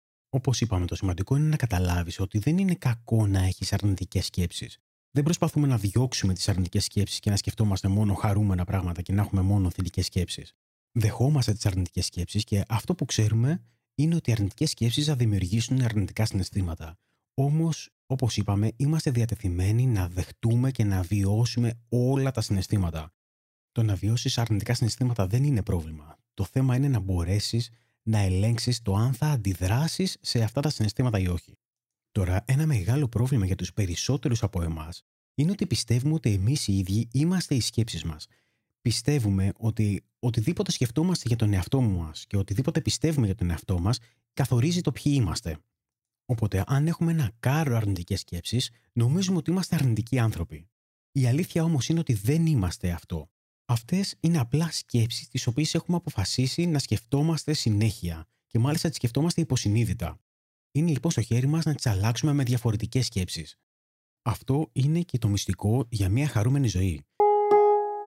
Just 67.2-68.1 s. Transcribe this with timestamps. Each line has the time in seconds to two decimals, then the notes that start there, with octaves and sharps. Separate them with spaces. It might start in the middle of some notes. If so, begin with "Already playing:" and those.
Already playing: G#4
67.51 G#4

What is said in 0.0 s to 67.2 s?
Όπως είπαμε, το σημαντικό είναι να καταλάβεις ότι δεν είναι κακό να έχεις αρνητικές σκέψεις. Δεν προσπαθούμε να διώξουμε τις αρνητικές σκέψεις και να σκεφτόμαστε μόνο χαρούμενα πράγματα και να έχουμε μόνο θετικέ σκέψεις. Δεχόμαστε τις αρνητικές σκέψεις και αυτό που ξέρουμε είναι ότι οι αρνητικές σκέψεις θα δημιουργήσουν αρνητικά συναισθήματα. Όμως, όπως είπαμε, είμαστε διατεθειμένοι να δεχτούμε και να βιώσουμε όλα τα συναισθήματα. Το να βιώσεις αρνητικά συναισθήματα δεν είναι πρόβλημα. Το θέμα είναι να μπορέσεις να ελέγξεις το αν θα αντιδράσεις σε αυτά τα συναισθήματα ή όχι. Τώρα, ένα μεγάλο πρόβλημα για τους περισσότερους από εμάς είναι ότι πιστεύουμε ότι εμείς οι ίδιοι είμαστε οι σκέψεις μας. Πιστεύουμε ότι οτιδήποτε σκεφτόμαστε για τον εαυτό μας και οτιδήποτε πιστεύουμε για τον εαυτό μας καθορίζει το ποιοι είμαστε. Οπότε, αν έχουμε ένα κάρο αρνητικές σκέψεις, νομίζουμε ότι είμαστε αρνητικοί άνθρωποι. Η αλήθεια όμως είναι ότι δεν είμαστε αυτό. Αυτές είναι απλά σκέψεις τις οποίες έχουμε αποφασίσει να σκεφτόμαστε συνέχεια και μάλιστα τις σκεφτόμαστε υποσυνείδητα. Είναι λοιπόν στο χέρι μας να τις αλλάξουμε με διαφορετικές σκέψεις. Αυτό είναι και το μυστικό για μια χαρούμενη ζωή.